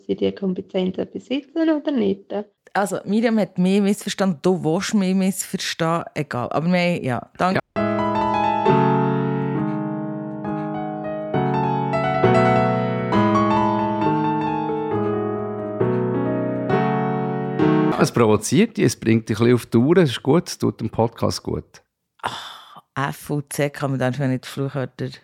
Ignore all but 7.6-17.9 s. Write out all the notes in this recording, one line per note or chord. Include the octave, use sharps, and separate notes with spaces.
A2 G#3 E5
B5
A5
B5
G#5
A5
C#3 F#3 A3 A5
D#3 G#3
D#3 G#3 G#5
F#5
D#5
C#3 F#3 A3 F#5
A5
G#5
E5
F#5
E5
B2 F#3 A3 F#5
E5
F#5
E5
A2 G#3 B5
C#6
A5
B5
A5
D#3 A3 A5
A5
A5
G#5
A4
A2 G#3 G#4
G#4
F#4
E4
D#4
B2 F#3 A3
C#4
D#4
C#3 F#3 A3 F#4
D#3 F#3 A3